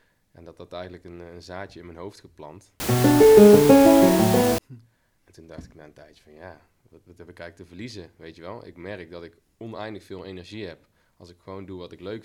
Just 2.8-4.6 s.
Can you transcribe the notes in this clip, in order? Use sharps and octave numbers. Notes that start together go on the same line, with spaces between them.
B2
D4
A4
G#3
D3
C#4
E4
F#3
A2
B3